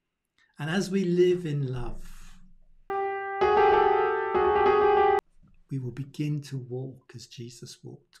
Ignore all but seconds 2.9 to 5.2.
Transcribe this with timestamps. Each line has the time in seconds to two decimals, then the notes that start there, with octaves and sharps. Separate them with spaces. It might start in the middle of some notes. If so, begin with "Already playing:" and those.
Already playing: G4
3.41 F#4 G#4
3.57 G4 A4
3.72 G4 A4
4.34 F#4 G#4
4.44 F#4
4.55 G4
4.66 F#4 G#4
4.81 G4
4.97 G4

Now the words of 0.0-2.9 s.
And as we live in love,